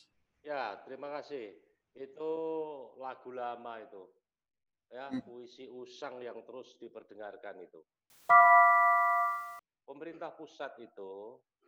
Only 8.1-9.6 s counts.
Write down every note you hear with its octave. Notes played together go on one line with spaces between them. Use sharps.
F5 B5 D6 F6 B6